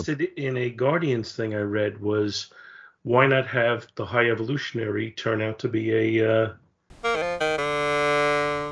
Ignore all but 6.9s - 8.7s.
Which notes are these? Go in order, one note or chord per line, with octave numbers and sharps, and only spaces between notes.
A#3
D#3
F3
D#3
D3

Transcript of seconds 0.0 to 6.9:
suggested in a Guardians thing I read was why not have the High Evolutionary turn out to be a uh,